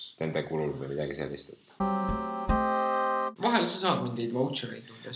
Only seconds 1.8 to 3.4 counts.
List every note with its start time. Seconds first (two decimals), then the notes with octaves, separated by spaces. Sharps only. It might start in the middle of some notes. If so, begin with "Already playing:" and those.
Already playing: F#3 G3 C4 G4
2.09 A3
2.48 A3 C4 G4 C5 D#5